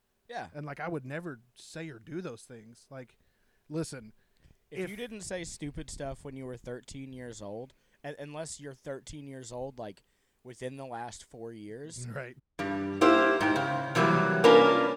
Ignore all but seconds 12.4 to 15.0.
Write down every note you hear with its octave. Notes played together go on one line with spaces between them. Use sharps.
G2 G3
A#3 E4 G4 C5
G#2 G5
C#3
C3 E3 F#3 G3 A#3
A#3 C#4 D4 F4 A#4 B4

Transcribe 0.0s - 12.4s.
Yeah. and like I would never say or do those things." Like, listen, If, If- you didn't say stupid stuff when you were 13 years old, unless you're 13 years old, like within the last four years, right?